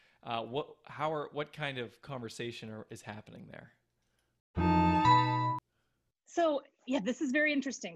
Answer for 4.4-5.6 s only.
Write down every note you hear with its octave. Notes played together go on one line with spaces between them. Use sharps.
F2 E3 F3 D#4 A5
B2 B5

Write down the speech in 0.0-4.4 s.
Uh, what how are what kind of conversation are, is happening there?